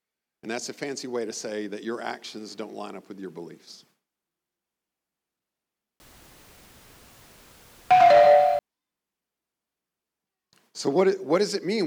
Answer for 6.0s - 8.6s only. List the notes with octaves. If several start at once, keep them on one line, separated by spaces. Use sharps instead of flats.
F#5
F5
D5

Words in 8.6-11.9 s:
So, what, what does it mean?